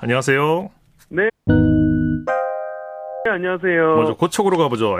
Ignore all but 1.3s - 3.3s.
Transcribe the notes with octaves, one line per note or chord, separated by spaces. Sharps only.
G#1 E2 D#3 B3 D#4 F#6
C5 D#5 F5 G5